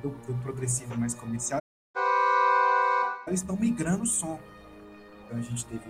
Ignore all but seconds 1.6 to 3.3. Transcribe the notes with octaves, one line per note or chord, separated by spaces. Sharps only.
G4 B4 C5 F#5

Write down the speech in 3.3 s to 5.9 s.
eles estão migrando o som. Então a gente teve